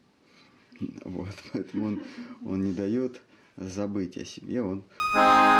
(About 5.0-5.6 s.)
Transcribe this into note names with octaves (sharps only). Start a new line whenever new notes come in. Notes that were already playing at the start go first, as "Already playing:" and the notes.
Already playing: D#6
G#3 C4 D#4 G#4